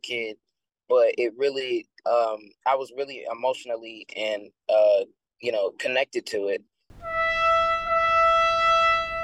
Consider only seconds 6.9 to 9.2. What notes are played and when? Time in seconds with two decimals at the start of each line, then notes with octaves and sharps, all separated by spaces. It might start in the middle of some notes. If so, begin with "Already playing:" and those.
7.03 E5
7.87 E5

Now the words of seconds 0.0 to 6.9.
kid. But it really, um, I was really emotionally and, uh, you know, connected to it.